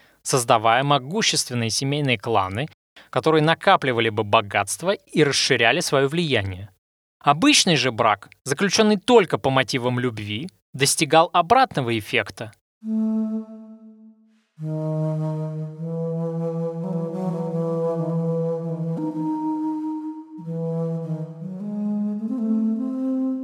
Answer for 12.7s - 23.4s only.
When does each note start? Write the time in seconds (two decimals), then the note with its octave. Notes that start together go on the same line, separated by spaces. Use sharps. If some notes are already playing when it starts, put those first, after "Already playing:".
12.83 A3
14.59 D#3
15.75 E3
16.84 F#3
16.93 E3
17.12 F#3
17.32 E3
17.51 E3
17.97 D#3
18.10 E3
18.63 E3
18.69 D#3
18.84 E3
18.98 D#4
19.13 D#4
20.38 F#3
20.43 E3
21.03 D#3
21.41 F#3
21.60 G#3
22.19 A3
22.29 C4
22.38 A3
22.77 C4